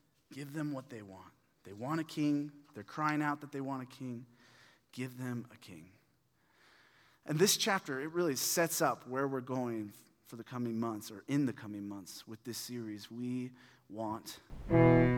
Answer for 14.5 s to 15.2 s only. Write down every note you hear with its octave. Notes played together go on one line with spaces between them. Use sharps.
B2 E3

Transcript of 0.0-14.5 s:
give them what they want. They want a king. They're crying out that they want a king. Give them a king. And this chapter, it really sets up where we're going for the coming months or in the coming months with this series. We want